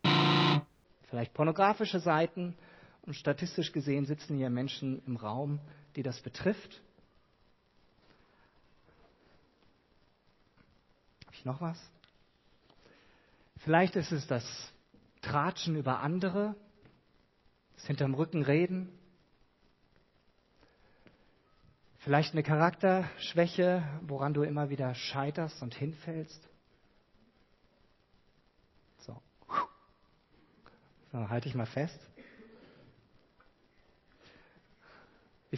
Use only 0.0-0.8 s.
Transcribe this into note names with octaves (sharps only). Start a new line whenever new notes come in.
D3 F3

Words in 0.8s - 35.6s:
vielleicht pornografische Seiten. Und statistisch gesehen sitzen hier Menschen im Raum, die das betrifft. Habe ich noch was? Vielleicht ist es das Tratschen über andere, das hinterm Rücken reden. Vielleicht eine Charakterschwäche, woran du immer wieder scheiterst und hinfällst. So. So, halte ich mal fest. Wie